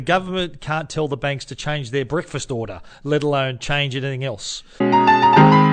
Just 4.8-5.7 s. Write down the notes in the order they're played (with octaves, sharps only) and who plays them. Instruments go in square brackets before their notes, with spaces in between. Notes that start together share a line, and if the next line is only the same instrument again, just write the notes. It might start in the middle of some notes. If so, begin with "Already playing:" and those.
Already playing: [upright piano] B2 G#3 C#4
A#5
A5
A#5
A5
D#3 G#3 C4 A#5
B5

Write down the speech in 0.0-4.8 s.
government can't tell the banks to change their breakfast order, let alone change anything else.